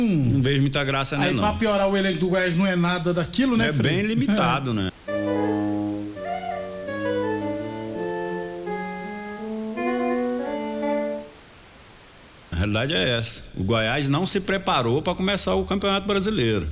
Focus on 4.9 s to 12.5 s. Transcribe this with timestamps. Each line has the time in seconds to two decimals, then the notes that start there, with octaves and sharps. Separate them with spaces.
5.08 G#2 D5
5.27 B4
5.36 G#4
5.44 A4
6.16 F#2 D5
6.25 F5
6.34 F#5
6.42 F5
6.51 D5
6.88 G#2 C#5
7.05 B4
7.23 A4
7.41 D4
7.59 A2 D4
7.95 F3 A4
8.31 F3
8.66 F#3 G#4
9.03 G#3
9.39 A3
9.74 B3 F4
9.87 F#4
9.99 F4
10.10 F#4
10.39 C#4
10.46 A3 D4
10.82 D4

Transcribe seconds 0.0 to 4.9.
não vejo muita graça nele, não. pra piorar o elenco do Goiás não é nada daquilo, né, É Frei? bem limitado, né?